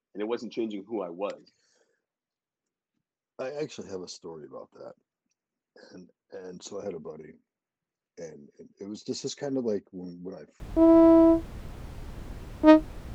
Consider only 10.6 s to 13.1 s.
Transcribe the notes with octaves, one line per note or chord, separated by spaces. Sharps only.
E4
D#4